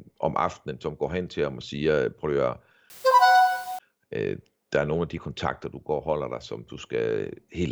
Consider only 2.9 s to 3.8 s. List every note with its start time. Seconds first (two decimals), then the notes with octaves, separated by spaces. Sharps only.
3.05 C5
3.13 B5
3.20 F#5